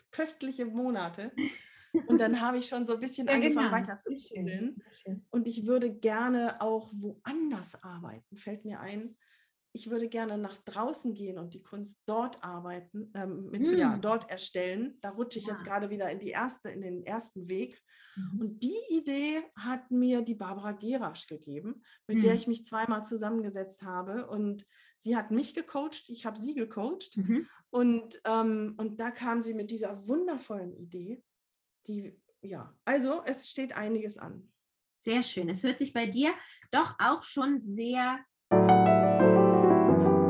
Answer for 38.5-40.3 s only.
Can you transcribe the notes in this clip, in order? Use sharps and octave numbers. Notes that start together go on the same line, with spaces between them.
A2 F#3 A3 D5
F#5
E5
D5
A2 F#3 A3 C5
G4
F#4
F#4
E4
F#2 E3 B3 E4 F#4
G4